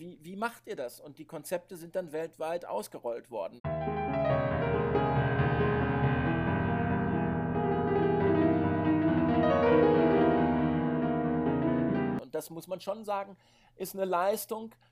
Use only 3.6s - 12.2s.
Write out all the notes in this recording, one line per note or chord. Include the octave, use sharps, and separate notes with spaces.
D#2 E5
G5
G#3
G5
C#3
E5
D#5
E1 C#5
D#2
A#4
G#3
C#3 G#4
E1
D#2
G#3
C#3
E1
E3
G2
A#3
G2
E3
G2
A#3 G#4
G4
G#4
G2
G4
G#4
E3 G4
G2 G4
E4
D#4
A#3 E4
G2
D#3 D#4
E4
E2
E4
A#3
E4
D#5
E2 C#5
A#4
B4
D#3
G#4
E2 E4
A#3 G4
E4
E2
D#3
E2
A#3
E2
C#3 D#4
E4
B3
E4
G3
G4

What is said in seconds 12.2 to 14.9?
Und das muss man schon sagen, ist eine Leistung,